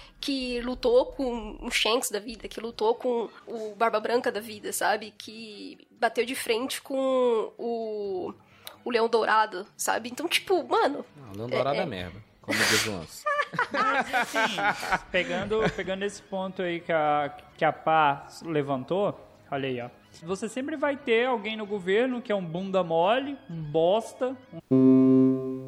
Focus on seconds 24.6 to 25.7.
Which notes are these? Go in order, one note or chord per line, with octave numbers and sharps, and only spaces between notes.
C3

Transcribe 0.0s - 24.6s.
que lutou com o Shanks da vida, que lutou com o Barba Branca da vida, sabe? Que bateu de frente com o, o Leão Dourado, sabe? Então, tipo, mano. Não, o Leão Dourado é, é merda, como diz o. Sim, pegando, pegando esse ponto aí que a, que a Pá levantou, olha aí, ó. Você sempre vai ter alguém no governo que é um bunda mole, um bosta, um